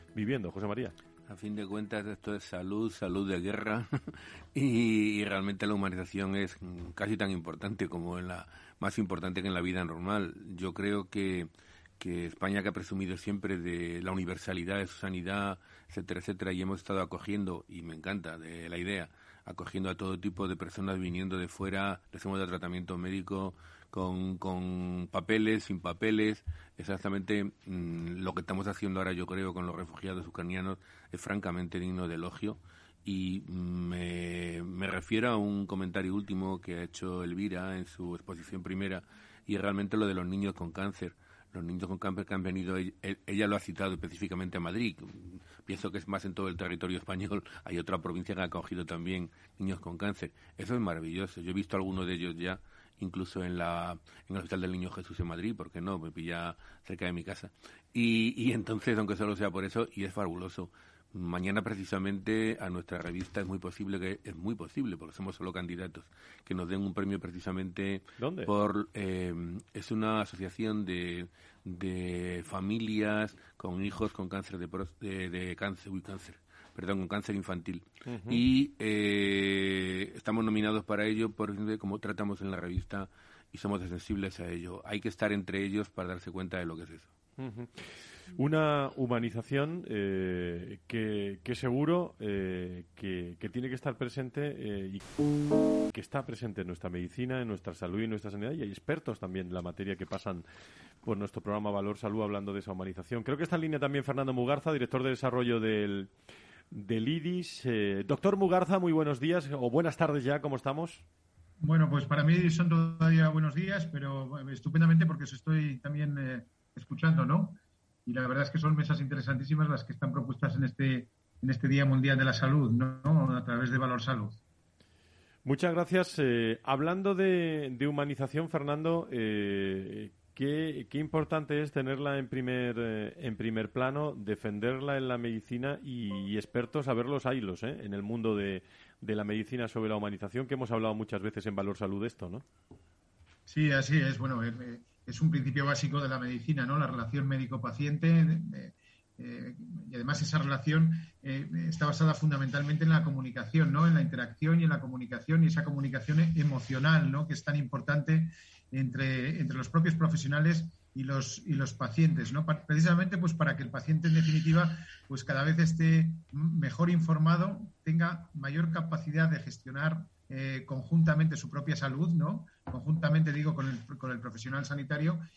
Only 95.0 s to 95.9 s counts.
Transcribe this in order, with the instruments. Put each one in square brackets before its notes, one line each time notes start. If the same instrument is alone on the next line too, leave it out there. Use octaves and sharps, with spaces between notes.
[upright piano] D3
A3 C4 D#4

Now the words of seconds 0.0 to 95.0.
viviendo, José María. A fin de cuentas, esto es salud, salud de guerra, y, realmente la humanización es casi tan importante como en la más importante que en la vida normal. Yo creo que que España que ha presumido siempre de la universalidad de su sanidad, etcétera, etcétera, y hemos estado acogiendo, y me encanta de la idea, acogiendo a todo tipo de personas viniendo de fuera, les hemos dado tratamiento médico, con, con papeles, sin papeles. Exactamente mm, lo que estamos haciendo ahora, yo creo, con los refugiados ucranianos es francamente digno de elogio. Y me, me refiero a un comentario último que ha hecho Elvira en su exposición primera, y realmente lo de los niños con cáncer los niños con cáncer que han venido, ella lo ha citado específicamente a Madrid, pienso que es más en todo el territorio español, hay otra provincia que ha acogido también niños con cáncer. Eso es maravilloso, yo he visto algunos de ellos ya incluso en, la, en el Hospital del Niño Jesús en Madrid, porque no, me pilla cerca de mi casa. Y, y entonces, aunque solo sea por eso, y es fabuloso. Mañana precisamente a nuestra revista es muy posible que es muy posible porque somos solo candidatos que nos den un premio precisamente ¿Dónde? por eh, es una asociación de, de familias con hijos con cáncer de, de, de cáncer uy, cáncer perdón, con cáncer infantil. Y eh, estamos nominados para ello por cómo tratamos en la revista y somos sensibles a ello. Hay que estar entre ellos para darse cuenta de lo que es eso. Una humanización eh, que, que, seguro eh, que, que, tiene que estar presente eh, y